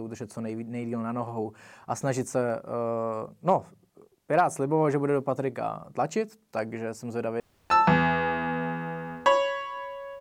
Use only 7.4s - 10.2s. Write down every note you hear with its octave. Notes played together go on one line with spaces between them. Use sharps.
A5 E6
E2
C#5 B5